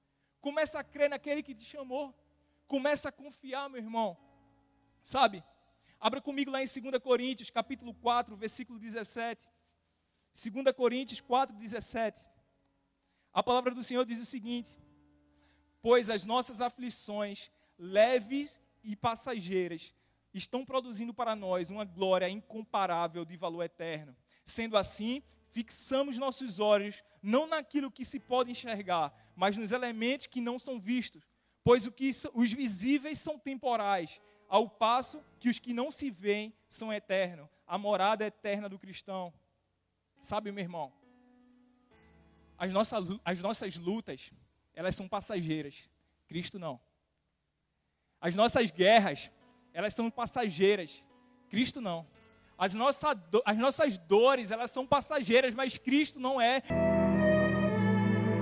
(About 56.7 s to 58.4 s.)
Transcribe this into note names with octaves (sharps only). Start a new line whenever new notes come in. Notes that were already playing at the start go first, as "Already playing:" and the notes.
Already playing: E2 B2 G3 E5
D#5
A2 E3 G3 A4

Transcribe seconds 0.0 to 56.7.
Começa a crer naquele que te chamou. Começa a confiar, meu irmão. Sabe? Abra comigo lá em 2 Coríntios, capítulo 4, versículo 17. 2 Coríntios 4,17. A palavra do Senhor diz o seguinte: Pois as nossas aflições, leves e passageiras, estão produzindo para nós uma glória incomparável de valor eterno. Sendo assim, fixamos nossos olhos não naquilo que se pode enxergar, mas nos elementos que não são vistos. Pois o que os visíveis são temporais, ao passo que os que não se veem são eternos. A morada eterna do cristão. Sabe, meu irmão, as nossas, as nossas lutas, elas são passageiras. Cristo não. As nossas guerras, elas são passageiras. Cristo não. As, nossa, as nossas dores, elas são passageiras, mas Cristo não é.